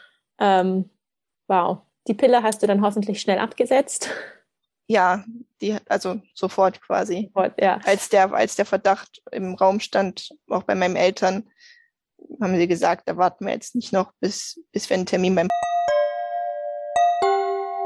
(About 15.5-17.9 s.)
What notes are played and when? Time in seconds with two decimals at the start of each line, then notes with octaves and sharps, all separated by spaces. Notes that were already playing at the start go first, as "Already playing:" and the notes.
Already playing: F5
15.63 F5
15.88 D5
16.96 F5
17.22 G4 G5